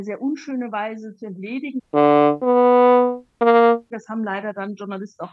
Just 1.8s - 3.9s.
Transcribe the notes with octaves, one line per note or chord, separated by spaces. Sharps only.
D3
B3
A#3